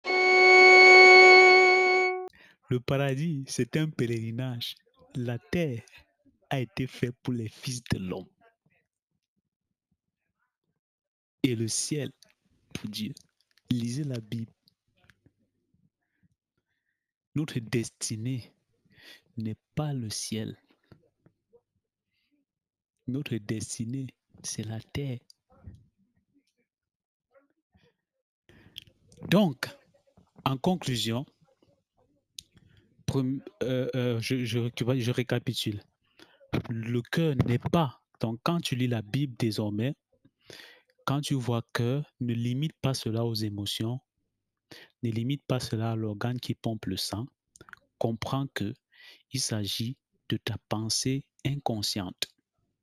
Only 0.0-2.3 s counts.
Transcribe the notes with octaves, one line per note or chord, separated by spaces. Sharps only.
F#4 C#7